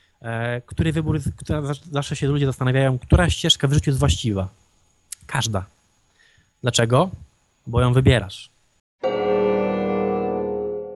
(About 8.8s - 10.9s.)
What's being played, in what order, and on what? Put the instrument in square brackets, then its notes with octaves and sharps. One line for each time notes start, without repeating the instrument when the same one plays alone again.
[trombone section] D#2 A#2 B3 [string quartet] G3 D4 [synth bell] G#4 C5 F#5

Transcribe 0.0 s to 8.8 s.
E, który wybór, zawsze się ludzie zastanawiają, która ścieżka w życiu jest właściwa. Każda. Dlaczego? Bo ją wybierasz.